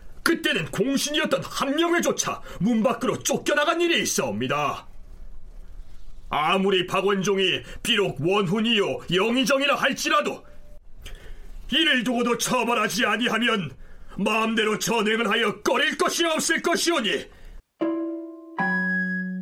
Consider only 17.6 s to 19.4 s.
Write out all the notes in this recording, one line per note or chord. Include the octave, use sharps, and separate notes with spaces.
E4 F4 D5
F#3 G5 B5 G#6